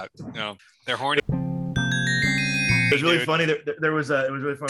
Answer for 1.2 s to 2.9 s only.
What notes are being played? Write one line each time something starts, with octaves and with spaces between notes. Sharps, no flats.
C#3 F3 C4
C3 F3 A#3 G6
G#6
A#6
C#3 G3 C4 C7
D#7
D#7
A#2 F3 C4 C#7